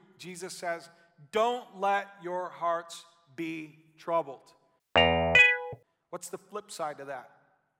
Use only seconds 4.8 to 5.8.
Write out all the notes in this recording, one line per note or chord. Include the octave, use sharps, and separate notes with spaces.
E2 A#5
B4 G#5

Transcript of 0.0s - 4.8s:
Jesus says, Don't let your hearts be troubled.